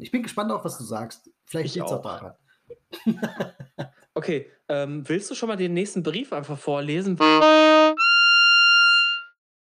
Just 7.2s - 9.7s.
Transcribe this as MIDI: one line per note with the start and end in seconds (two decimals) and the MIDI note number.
7.21 7.36 51
7.41 7.87 63
8.00 9.26 89